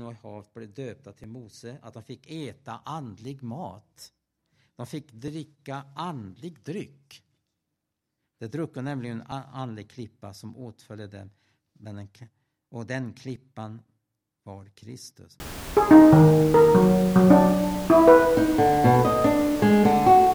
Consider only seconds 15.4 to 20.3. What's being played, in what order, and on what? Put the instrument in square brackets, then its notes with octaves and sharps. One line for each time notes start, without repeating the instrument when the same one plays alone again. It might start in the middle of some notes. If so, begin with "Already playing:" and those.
[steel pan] G#4
D#4
D#3
A#4
F#3
F#3
D4
E4
B4
[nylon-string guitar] D#4
D3
B2
D#5
D4
G#3
D3
F#4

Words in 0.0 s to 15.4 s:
och i havet blev döpta till Mose, att de fick äta andlig mat. De fick dricka andlig dryck. De drucko nämligen en andlig klippa som åtföljde den och den klippan var Kristus.